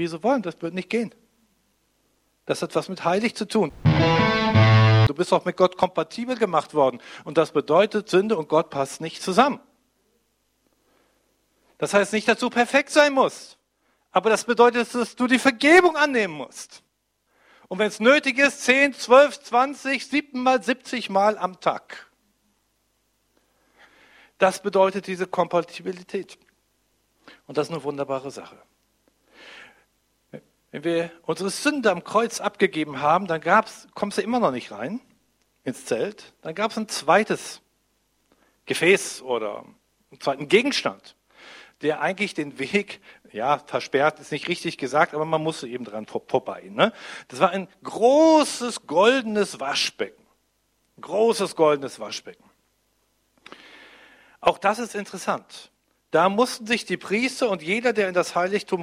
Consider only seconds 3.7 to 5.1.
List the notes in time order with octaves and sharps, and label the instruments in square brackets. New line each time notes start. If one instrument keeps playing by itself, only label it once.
[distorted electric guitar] D#2
E4 B4
A3
A2